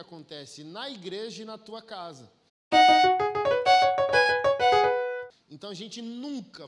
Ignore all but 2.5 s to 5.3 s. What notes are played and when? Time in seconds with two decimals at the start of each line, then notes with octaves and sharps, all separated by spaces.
2.72 D#4 F#5
2.88 D#4
3.03 F#4
3.20 G#4
3.35 G#4
3.45 C#5
3.51 B4
3.66 C#5 F#5
3.82 C#5
3.98 C#5
4.09 C#5
4.13 B4 G#5
4.29 B4
4.44 C#5
4.59 B4 F#5
4.72 G#4
4.84 B4